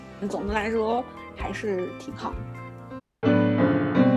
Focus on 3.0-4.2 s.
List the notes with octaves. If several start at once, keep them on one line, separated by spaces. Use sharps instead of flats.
A2 F#3 B3 D4
F#1 F#2 D3 F3
B2 G3 C4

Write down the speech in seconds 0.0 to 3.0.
那总的来说还是挺好。